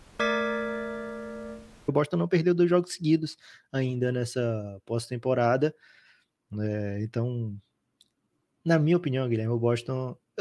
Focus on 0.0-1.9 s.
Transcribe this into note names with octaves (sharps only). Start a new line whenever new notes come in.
A3 A#4 D5 D6 G#6 B6